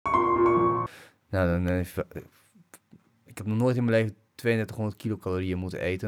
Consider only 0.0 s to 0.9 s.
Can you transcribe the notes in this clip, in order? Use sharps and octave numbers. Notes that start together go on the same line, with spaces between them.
C#6
A#2 C6
A#2
C#6
F3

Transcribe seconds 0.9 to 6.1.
nou, dan, eh, ik heb nog nooit in mijn leven 3200 kilocalorieën moeten eten.